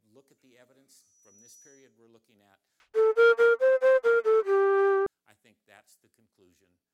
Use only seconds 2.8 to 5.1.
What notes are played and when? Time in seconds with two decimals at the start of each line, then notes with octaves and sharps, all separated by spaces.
2.95 A4
3.16 A#4
3.38 A#4
3.60 C5
3.81 C5
4.04 A#4
4.25 A4
4.46 G4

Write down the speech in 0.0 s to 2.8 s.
look at the evidence from this period we're looking at,